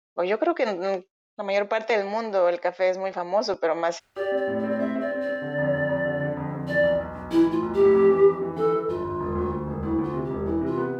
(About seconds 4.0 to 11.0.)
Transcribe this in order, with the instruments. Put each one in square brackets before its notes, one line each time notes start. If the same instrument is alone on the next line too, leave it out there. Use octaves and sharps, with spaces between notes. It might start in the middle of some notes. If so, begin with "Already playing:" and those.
[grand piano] G4 [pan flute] D5
[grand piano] C4
[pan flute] D5
[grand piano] A2
[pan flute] D5
[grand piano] C4
[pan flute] D5
[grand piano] C4 [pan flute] E5
[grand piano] C4
[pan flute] D5
[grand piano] C4
[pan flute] D5
[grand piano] C4
D3
F2
F2
F2
D3
D3
F2
F2
[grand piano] E3 [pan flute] D5
[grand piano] B1
B1
B1
[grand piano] E3 [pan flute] E4
[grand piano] A2
[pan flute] F4
[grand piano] B1
[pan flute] G4
[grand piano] A2
F2
E3
F2
E3
[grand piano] E3 [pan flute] A4
[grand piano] E3
[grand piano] G1 [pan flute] F4
[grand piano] G1
E1
D2
D2
E1
[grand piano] D2 [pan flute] E4
[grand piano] D2
[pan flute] F4
[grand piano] C3
[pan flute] G4
[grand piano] E1
[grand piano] E3 [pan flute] E4
[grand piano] C3 [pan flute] F4
[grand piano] B3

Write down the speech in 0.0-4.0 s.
yo creo que la mayor parte del mundo el café es muy famoso, pero más